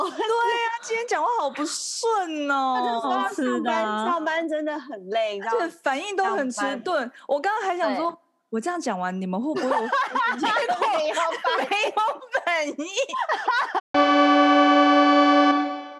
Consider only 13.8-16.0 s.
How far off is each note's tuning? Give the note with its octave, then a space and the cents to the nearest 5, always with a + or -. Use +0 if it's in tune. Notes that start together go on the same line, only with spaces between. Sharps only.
D4 -25 D5 -40 F#5 +35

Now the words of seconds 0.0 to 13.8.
对啊，今天讲话好不顺哦。他就说上班上班真的很累，而且反应都很迟钝。我刚刚还想说。我这样讲完，你们会不会有 没有没有反应？